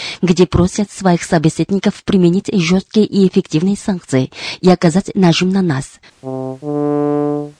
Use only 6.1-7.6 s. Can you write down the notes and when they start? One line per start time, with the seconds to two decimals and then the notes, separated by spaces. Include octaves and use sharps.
6.24 C3
6.63 D3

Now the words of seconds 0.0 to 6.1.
где просят своих собеседников применить жесткие и эффективные санкции и оказать нажим на нас.